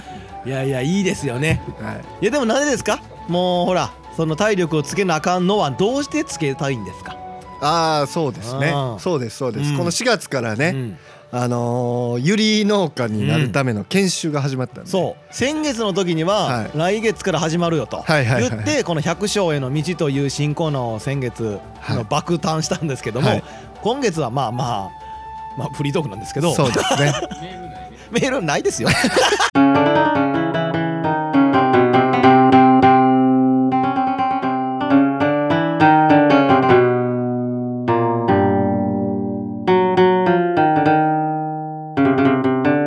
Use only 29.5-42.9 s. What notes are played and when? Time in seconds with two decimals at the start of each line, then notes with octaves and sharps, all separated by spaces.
29.55 C#3 C#4
29.74 D3 D4
29.86 E4
29.95 D#4
30.05 D4
30.15 C#3 C#4
30.34 E3 E4
30.54 E3 E4
30.74 E3 E4
31.04 D#3 D#4
31.33 C#3 C#4
31.53 C3 C4
31.73 B2 B3
31.93 C3 C4
32.13 B3
32.23 C3 C4
32.52 C3 C4
32.82 C3 C4
33.72 C4
33.83 C#4
33.96 C4
34.07 C#4
34.18 C4
34.31 C#4
34.42 C3 C4
34.81 D4
34.90 C#3 C#4
35.20 D3 D4
35.50 E3 E4
35.80 D#3 D#4
36.09 D3 D4
36.30 C#3 C#4
36.49 C3 C4
36.62 C4
36.69 B2 B3
37.88 A#2 A#3
38.28 G2 G3
39.67 F#3
39.97 F#3
40.26 F3
40.57 D#3
40.76 D3
40.86 D#3
41.97 C#3
42.05 C3
42.18 C#3
42.25 C3
42.44 C3
42.65 D3